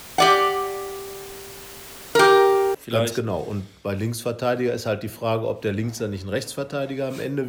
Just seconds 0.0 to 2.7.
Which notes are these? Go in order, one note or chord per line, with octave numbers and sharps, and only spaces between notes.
G4 D5 F#5
G4 A#4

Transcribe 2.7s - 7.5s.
Vielleicht. Ganz genau. Und bei Linksverteidiger ist halt die Frage, ob der Links nicht ein Rechtsverteidiger am Ende